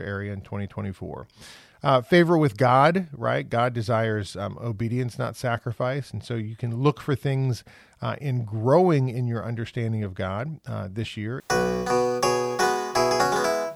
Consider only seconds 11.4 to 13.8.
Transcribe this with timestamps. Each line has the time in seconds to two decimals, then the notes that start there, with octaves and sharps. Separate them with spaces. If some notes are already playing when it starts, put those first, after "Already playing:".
11.50 B1 F#4 B4
11.87 B2 B3
12.23 B2 G#4 C#5
12.59 G#3 B3 F#4 B4
12.95 B2 E4 G#4
13.11 G#4
13.20 C#4 F#4
13.32 G#3 B3
13.44 E4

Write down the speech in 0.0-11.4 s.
area in 2024 uh, favor with God, right? God desires um, obedience, not sacrifice. And so you can look for things uh, in growing in your understanding of God uh, this year.